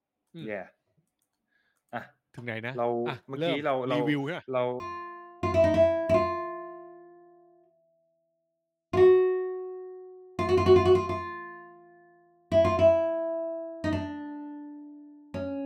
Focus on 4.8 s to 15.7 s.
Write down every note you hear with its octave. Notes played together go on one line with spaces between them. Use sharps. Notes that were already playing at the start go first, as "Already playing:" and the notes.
Already playing: F4
F4
E4
D#4
E4
E4
F4
F4
F#4
F4
F#4
F4
F#4
F4
F#4
F4
F4
E4
F4
E4
D#4
D4
C#4